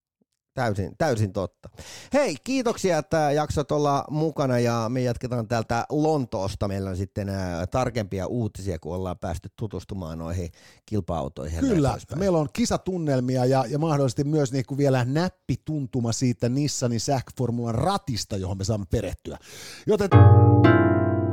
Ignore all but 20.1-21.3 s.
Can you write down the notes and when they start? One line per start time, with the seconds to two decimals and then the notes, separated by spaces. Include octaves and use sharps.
20.11 G2 A#2 G#4
20.64 C4 E4 F4